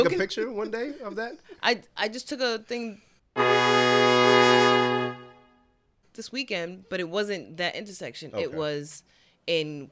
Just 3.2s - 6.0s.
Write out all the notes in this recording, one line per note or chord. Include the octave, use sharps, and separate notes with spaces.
B2 G#4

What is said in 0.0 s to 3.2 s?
take a picture one day of that? I I just took a thing